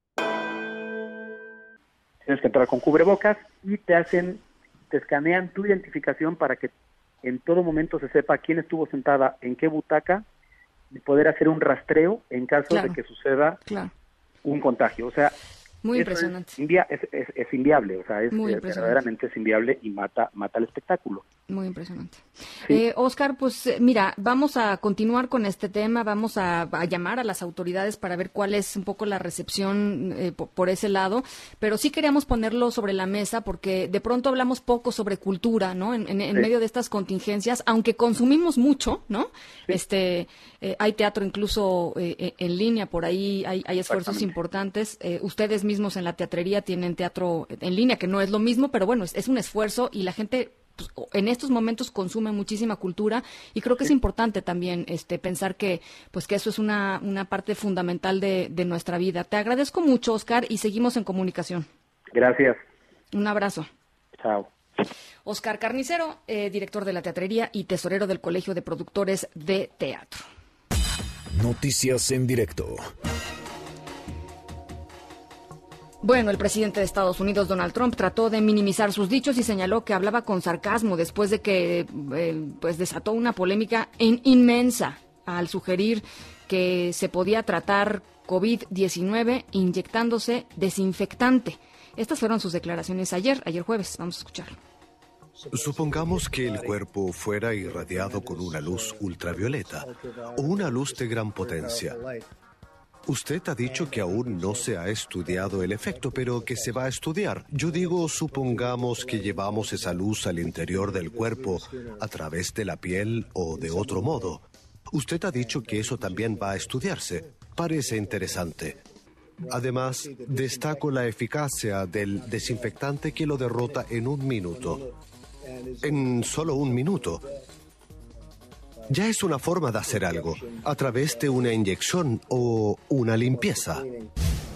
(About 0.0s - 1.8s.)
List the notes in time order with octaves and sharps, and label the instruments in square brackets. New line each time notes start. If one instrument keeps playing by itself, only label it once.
[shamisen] E3 [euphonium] A3 [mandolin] B4 [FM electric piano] G6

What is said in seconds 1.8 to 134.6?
tienes que entrar con cubrebocas y te hacen, te escanean tu identificación para que en todo momento se sepa quién estuvo sentada en qué butaca y poder hacer un rastreo en caso de que suceda un contagio. O sea, muy impresionante. Es, inviable, o sea, es, verdaderamente es inviable y mata, mata el espectáculo. Muy impresionante. Eh, Oscar, pues eh, mira, vamos a continuar con este tema, vamos a, llamar a las autoridades para ver cuál es un poco la recepción eh, por, ese lado, pero sí queríamos ponerlo sobre la mesa porque de pronto hablamos poco sobre cultura, ¿no? En, medio de estas contingencias, aunque consumimos mucho, ¿no? Este, hay teatro incluso en línea, por ahí hay, hay esfuerzos importantes. ustedes mismos en la teatrería tienen teatro en línea, que no es lo mismo, pero bueno, es un esfuerzo y la gente pues, en estos momentos consume muchísima cultura y creo que es importante también este pensar que pues que eso es una, una parte fundamental de, nuestra vida. Te agradezco mucho, Oscar, y seguimos en comunicación. Gracias. Un abrazo. Chao. Oscar Carnicero, eh, director de la teatrería y tesorero del Colegio de Productores de Teatro. Noticias en directo. Bueno, el presidente de Estados Unidos, Donald Trump, trató de minimizar sus dichos y señaló que hablaba con sarcasmo después de que eh, pues desató una polémica inmensa al sugerir que se podía tratar COVID-19 inyectándose desinfectante. Estas fueron sus declaraciones ayer, ayer jueves. Vamos a escucharlo. Supongamos que el cuerpo fuera irradiado con una luz ultravioleta o una luz de gran potencia. Usted ha dicho que aún no se ha estudiado el efecto, pero que se va a estudiar. Yo digo, supongamos que llevamos esa luz al interior del cuerpo a través de la piel o de otro modo. Usted ha dicho que eso también va a estudiarse. Parece interesante. Además, destaco la eficacia del desinfectante que lo derrota en un minuto. En solo un minuto ya es una forma de hacer algo, a través de una inyección o una limpieza.